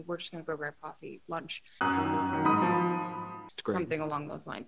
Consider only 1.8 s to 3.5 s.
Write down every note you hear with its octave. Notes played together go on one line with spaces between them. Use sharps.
F#2 D#6 F#6
D#3 F#3
F#2
D#3 F#3
G#2 B5 D#6
F3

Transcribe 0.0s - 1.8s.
We're just going to go grab coffee, lunch,